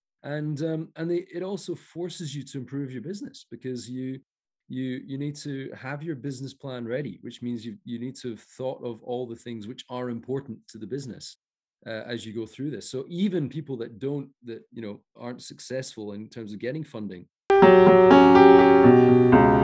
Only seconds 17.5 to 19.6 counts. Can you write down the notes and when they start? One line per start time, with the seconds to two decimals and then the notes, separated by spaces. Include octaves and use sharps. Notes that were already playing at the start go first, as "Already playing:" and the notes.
Already playing: G4
17.62 F#3
17.87 F#3
18.10 C#4
18.35 G4
18.59 G4
18.84 B2
19.08 B2
19.32 C#2